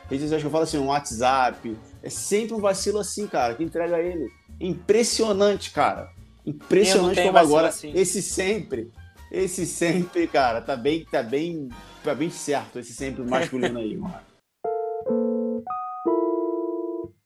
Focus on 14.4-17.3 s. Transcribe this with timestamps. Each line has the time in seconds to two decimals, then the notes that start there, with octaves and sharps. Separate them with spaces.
14.64 A4 A#4 F5
15.06 A#3 A4 B4 C5
15.67 F#5 D#6
16.06 E4 F4 A4 A#4 E5 B5